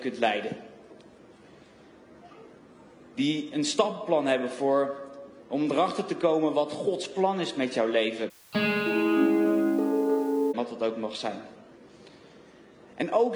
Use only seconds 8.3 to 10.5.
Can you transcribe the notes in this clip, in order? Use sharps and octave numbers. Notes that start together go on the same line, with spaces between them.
G#3 A3
E4
C#4
C#4
A4
A4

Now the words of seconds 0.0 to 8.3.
kunt leiden. Die een stappenplan hebben voor, om erachter te komen wat Gods plan is met jouw leven,